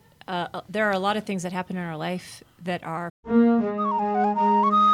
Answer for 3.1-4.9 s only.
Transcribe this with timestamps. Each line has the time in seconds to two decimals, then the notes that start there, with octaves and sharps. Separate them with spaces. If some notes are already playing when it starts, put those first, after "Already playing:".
3.27 A#3
3.64 G#3
3.78 D#6
3.85 C#6
3.91 A#5
3.99 G#3 G#5
4.15 F#5
4.24 G#5
4.35 G#3 A#5
4.63 C#6
4.71 D#6